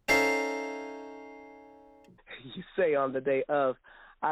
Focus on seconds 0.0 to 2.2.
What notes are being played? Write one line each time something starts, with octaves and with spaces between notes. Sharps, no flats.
C#4 D#4 A4 C5 E5 F5